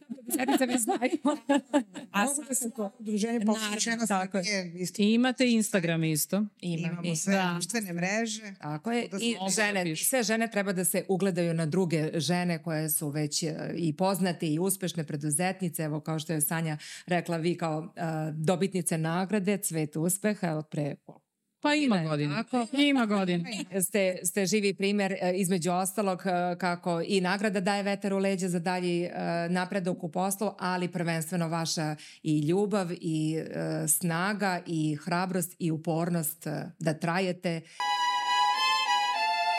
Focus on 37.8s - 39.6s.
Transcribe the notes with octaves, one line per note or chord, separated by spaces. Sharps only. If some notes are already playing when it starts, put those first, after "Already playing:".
Already playing: G#5 B5
G#5 B5
A5 C6
G#5 B5
F5 A5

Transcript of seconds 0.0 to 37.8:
Sedmice mi znaju. A da se to udruženje posvećeno tako je. je isto. Imate Instagram isto. Ima. Imamo sve da. društvene mreže. Tako je. Da I žene, sve žene treba da se ugledaju na druge žene koje su već e, i poznate i uspešne preduzetnice. Evo kao što je Sanja rekla, vi kao e, dobitnice nagrade Cvet uspeha od pre Pa ima godina. Ima godina. ste, ste živi primer e, između ostalog e, kako i nagrada daje vetar u leđa za dalji e, napredak u poslu, ali prvenstveno vaša i ljubav i snaga i hrabrost i upornost da trajete